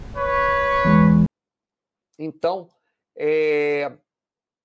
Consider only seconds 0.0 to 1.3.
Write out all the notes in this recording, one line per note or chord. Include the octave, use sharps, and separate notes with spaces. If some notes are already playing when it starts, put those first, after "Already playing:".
B4 C#5
E2 G#3